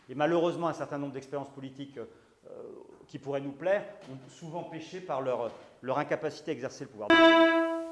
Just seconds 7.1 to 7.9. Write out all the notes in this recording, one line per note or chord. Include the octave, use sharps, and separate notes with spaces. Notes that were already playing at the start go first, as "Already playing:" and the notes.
Already playing: E4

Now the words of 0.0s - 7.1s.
Et malheureusement, un certain nombre d'expériences politiques euh, qui pourraient nous plaire ont souvent pêché par leur, leur incapacité à exercer le pouvoir.